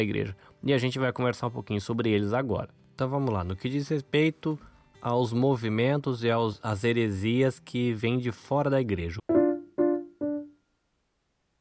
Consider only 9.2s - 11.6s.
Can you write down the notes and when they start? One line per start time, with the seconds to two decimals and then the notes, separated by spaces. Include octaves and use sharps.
9.29 E4
9.34 D4 F4
9.78 D4 F4
10.21 D4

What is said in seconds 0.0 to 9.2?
igreja. E a gente vai conversar um pouquinho sobre eles agora. Então vamos lá, no que diz respeito aos movimentos e aos, às heresias que vêm de fora da igreja.